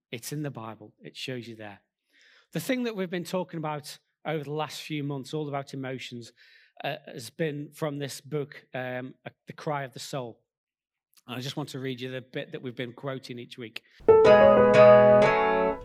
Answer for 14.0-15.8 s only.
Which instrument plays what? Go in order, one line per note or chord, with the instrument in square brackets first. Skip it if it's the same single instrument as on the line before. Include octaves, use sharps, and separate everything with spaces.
[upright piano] A4
[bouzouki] B2 G#3 B3 [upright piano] B4
[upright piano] C#5
B4
[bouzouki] B2 G#3 B3
F#3 A3 C#4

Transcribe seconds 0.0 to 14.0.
It's in the Bible, it shows you there. The thing that we've been talking about over the last few months, all about emotions, uh, has been from this book, um, The Cry of the Soul. I just want to read you the bit that we've been quoting each week.